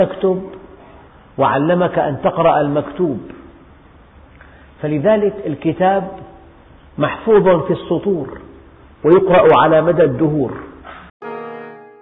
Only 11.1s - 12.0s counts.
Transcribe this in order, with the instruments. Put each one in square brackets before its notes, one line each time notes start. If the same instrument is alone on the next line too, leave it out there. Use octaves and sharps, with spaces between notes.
[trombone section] B2 D#3 A#3 [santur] G#4